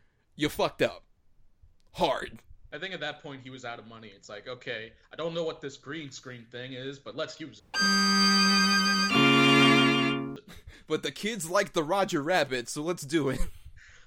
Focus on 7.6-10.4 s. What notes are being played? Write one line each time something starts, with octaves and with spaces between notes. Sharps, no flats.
G3 D#6 G6
C#3 A#3 F4 D6 F6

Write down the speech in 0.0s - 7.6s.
you fucked up. Hard. I think at that point he was out of money. It's like, okay, I don't know what this green screen thing is, but let's use